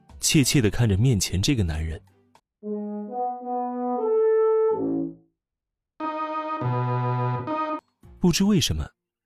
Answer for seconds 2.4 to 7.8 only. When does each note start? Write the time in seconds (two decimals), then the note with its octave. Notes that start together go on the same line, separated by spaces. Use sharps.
2.64 G#3
3.08 B3
3.42 B3
3.98 A4
4.72 A1
6.00 D#4
6.61 B2
7.47 D#4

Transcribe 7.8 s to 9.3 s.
不知为什么，